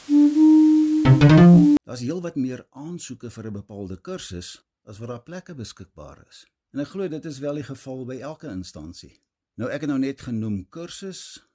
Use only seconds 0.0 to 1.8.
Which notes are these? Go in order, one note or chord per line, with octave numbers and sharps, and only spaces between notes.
D4
D#4
C3
D3
D#3
F3
D4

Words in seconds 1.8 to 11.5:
Daar's heelwat meer aansoeke vir 'n bepaalde kursus as wat daar plekke beskikbaar is. En ek glo dit is wel die geval by elke instansie. Nou ek het nou net genoem kursus.